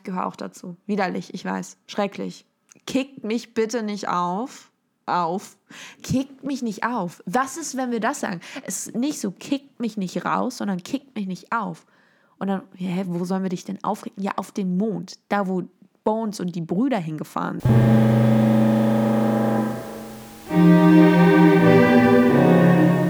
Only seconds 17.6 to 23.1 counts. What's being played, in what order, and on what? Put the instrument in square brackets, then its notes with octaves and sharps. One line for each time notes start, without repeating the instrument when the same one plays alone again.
[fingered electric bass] B2 A3
[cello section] F3 D#4 G4
A#2 B3 G4 B4 D5
C#3 F3 D#4 F#4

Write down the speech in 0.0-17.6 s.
gehöre auch dazu. Widerlich, ich weiß. Schrecklich. Kickt mich bitte nicht auf. Auf. Kickt mich nicht auf. Was ist, wenn wir das sagen? Es ist nicht so, kickt mich nicht raus, sondern kickt mich nicht auf. Und dann, hä, wo sollen wir dich denn aufregen? Ja, auf den Mond. Da, wo Bones und die Brüder hingefahren